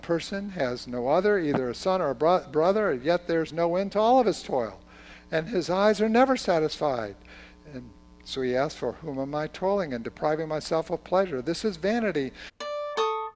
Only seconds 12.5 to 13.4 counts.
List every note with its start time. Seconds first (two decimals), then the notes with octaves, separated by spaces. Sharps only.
12.60 D5
12.97 A4 C#6 D#6